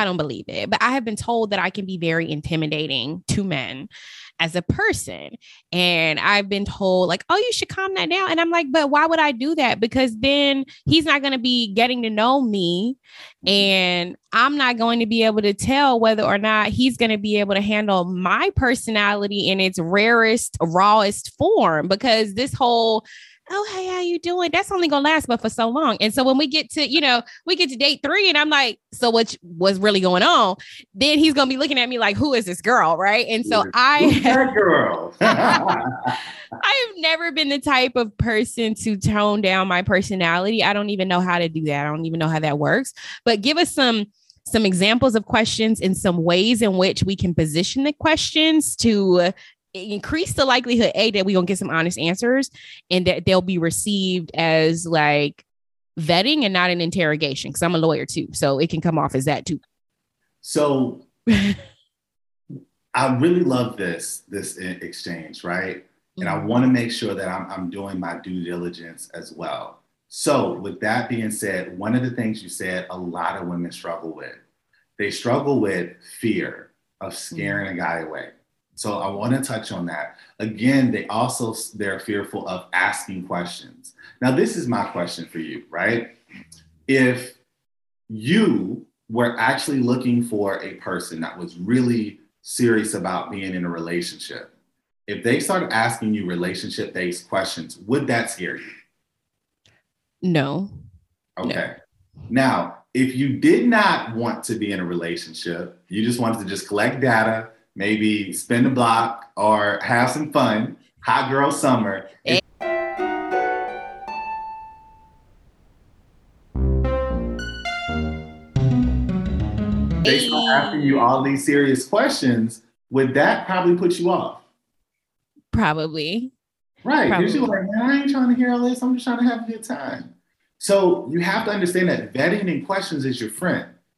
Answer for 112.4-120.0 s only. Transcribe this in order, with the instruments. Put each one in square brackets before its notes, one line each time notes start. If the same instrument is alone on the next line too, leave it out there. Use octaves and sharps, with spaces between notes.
[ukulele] F4 E5 G5
D#4 F#4 F5
F#4 A4 B4 C#5
G5
A5
[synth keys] C2
C4
A#1
F#6
F5
D#2
[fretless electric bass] C3
B3
B1
F#3
C#2
G#2
G#3
C#2
E3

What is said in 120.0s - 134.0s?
they start asking you all these serious questions, would that probably put you off? probably Right. Because you're Probably. like, man, I ain't trying to hear all this. I'm just trying to have a good time. So you have to understand that vetting and questions is your friend.